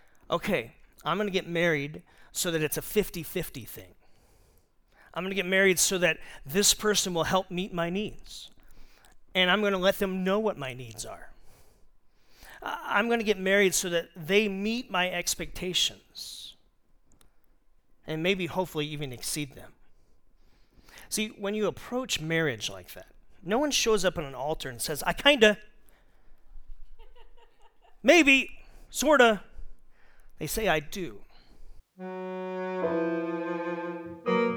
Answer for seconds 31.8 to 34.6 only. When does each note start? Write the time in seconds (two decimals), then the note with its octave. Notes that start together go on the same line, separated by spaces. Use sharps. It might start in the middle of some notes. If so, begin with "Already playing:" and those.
31.97 F#3
32.82 F3 E4 B4
34.26 F#3 A#3 B4 D#6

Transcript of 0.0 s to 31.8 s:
okay, I'm going to get married so that it's a 50 50 thing. I'm going to get married so that this person will help meet my needs. And I'm going to let them know what my needs are. I'm going to get married so that they meet my expectations and maybe, hopefully, even exceed them. See, when you approach marriage like that, no one shows up on an altar and says, I kinda, maybe, sorta. They say, I do.